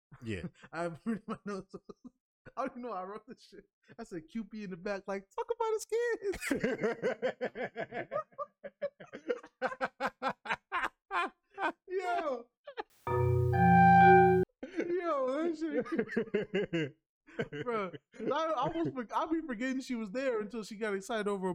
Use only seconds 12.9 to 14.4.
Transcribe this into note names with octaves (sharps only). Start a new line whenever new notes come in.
F#2 B2
F3 G5
F#4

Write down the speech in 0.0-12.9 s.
Yeah. I have my notes. I don't even know. how I wrote this shit. I said QP in the back, like talk about his kids. yo,